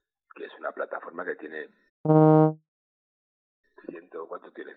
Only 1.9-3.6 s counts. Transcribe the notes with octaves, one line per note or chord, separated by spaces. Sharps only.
D#3